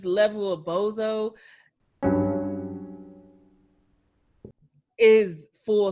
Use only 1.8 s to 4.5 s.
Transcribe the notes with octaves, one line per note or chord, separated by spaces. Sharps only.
G2 F#3 C#4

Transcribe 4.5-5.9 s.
is full